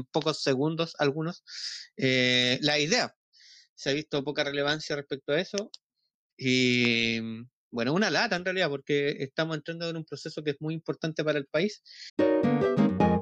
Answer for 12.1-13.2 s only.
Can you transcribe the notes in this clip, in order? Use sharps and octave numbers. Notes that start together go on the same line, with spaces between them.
D#4 F#4 A#4 C#5 D5
D3 A#3 B3
G4 C5 D5 E5
D#3 G#3 A#3 C4 C#4
F#2
F2 G#3 F4 A#4 D#5 G#5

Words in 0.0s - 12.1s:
pocos segundos algunos, eh, la idea. Se ha visto poca relevancia respecto a eso. Y bueno, una lata en realidad, porque estamos entrando en un proceso que es muy importante para el país